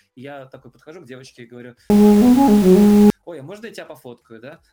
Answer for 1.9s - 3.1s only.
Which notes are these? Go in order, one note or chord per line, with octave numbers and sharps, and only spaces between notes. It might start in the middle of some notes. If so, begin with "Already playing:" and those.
Already playing: G#3
B3
C#4
G#3
F#3
G#3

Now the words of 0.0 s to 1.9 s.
я такой подхожу к девочке и говорю,